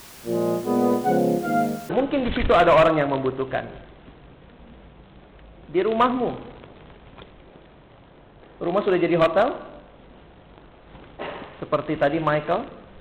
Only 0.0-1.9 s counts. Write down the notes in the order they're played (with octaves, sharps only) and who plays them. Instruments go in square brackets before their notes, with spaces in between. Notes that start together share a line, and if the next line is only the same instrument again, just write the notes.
[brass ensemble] A#2 F3 G#3
A#2 G#3 B3
C#3 F3 G#3 B3 F#5
G#2 D#3 A#3 F5